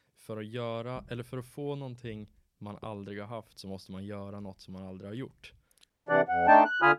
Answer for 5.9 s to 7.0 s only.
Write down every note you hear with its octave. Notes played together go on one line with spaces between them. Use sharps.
C3 E3 D4 D5 F#5
F2 F#5
A3 D4 D#4 G5 A5
F#6
D3 F4 G#5 B5 D#6 F6